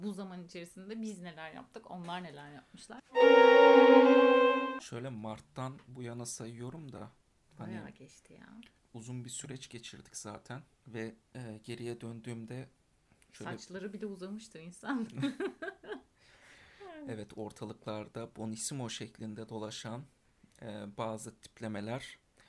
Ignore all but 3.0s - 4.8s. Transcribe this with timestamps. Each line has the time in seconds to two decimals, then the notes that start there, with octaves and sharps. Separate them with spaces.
3.16 C4 C#4 A#4 B4 A#5
4.05 C5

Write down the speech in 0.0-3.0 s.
Bu zaman içerisinde biz neler yaptık? Onlar neler yapmışlar?